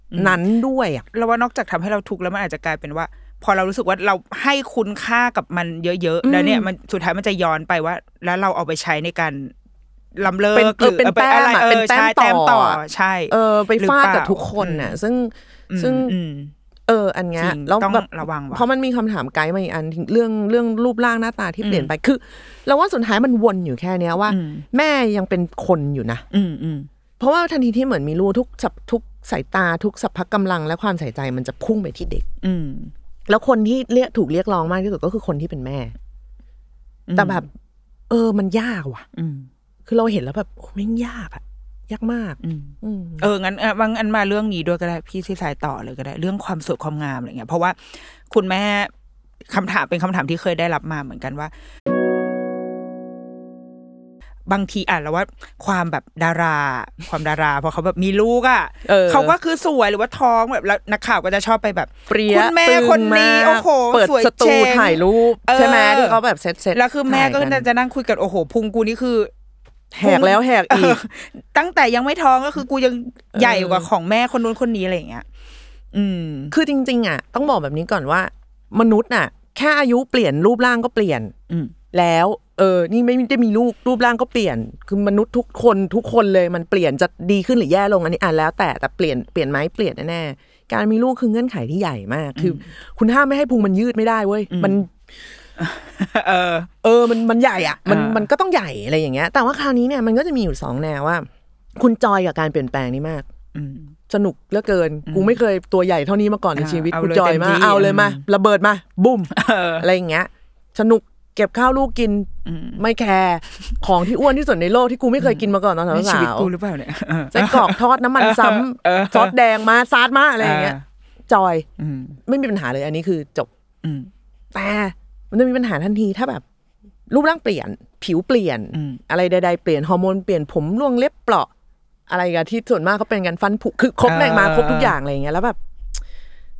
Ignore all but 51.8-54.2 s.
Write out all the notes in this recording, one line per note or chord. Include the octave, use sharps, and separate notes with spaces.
F#3 B3 D#4 C#5